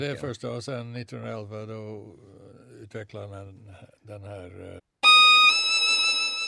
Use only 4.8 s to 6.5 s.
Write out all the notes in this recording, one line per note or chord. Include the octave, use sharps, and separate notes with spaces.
D#6
E6